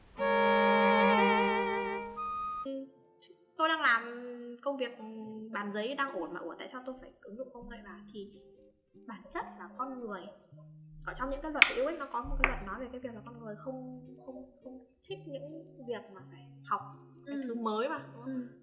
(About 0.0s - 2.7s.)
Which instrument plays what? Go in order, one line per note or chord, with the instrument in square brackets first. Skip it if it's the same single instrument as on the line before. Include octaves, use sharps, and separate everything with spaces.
[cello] G#3 A#4 [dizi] C#5
[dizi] G4
D#6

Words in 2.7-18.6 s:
Tôi đang làm công việc bàn giấy đang ổn mà ổn, tại sao tôi phải ứng dụng công nghệ vào? Thì bản chất là con người ở trong những cái luật của UX nó có một cái luật nói về cái việc là con người không không không thích những việc mà phải học cái ừ. thứ mới mà ừ.